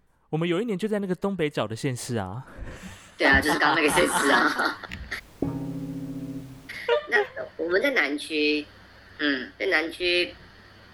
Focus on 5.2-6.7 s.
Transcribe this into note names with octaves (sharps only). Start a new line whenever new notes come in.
C3 E3 C#4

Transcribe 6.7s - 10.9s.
那我们在南区，嗯，在南区，